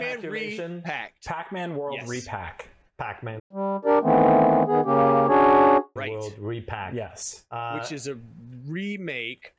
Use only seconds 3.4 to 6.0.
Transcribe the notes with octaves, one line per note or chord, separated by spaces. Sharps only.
G3
D4 G4 A#4 D5
D#3 E3 A3 B3 C4
D#3 B3 G#4
C#3 A#3 C#4 G4
C#4 D4 F#4 G#4 C#5